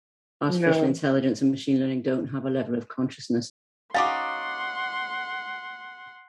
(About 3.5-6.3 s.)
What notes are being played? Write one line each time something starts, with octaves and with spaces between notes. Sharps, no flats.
C#4 D#4 F#4 F5 F#5 C6 D6 A6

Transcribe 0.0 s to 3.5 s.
Artificial no. intelligence and machine learning don't have a level of consciousness